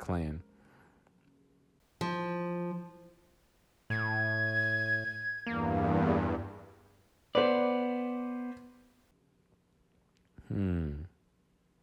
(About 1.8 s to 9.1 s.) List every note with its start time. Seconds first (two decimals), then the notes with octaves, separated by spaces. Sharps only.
2.01 F3
3.90 A2 G#6
5.47 E2 G2 A#3
7.35 B3 B4 C5 D5